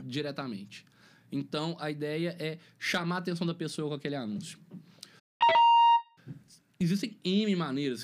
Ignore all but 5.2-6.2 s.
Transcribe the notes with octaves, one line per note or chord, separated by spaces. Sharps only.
A#5
E5
A#5